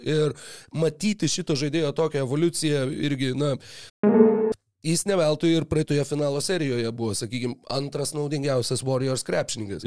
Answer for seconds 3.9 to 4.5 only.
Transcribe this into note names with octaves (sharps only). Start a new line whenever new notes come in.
G#3
A#3
A4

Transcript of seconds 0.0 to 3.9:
Ir matyti šito žaidėjo tokią evoliuciją irgi, na,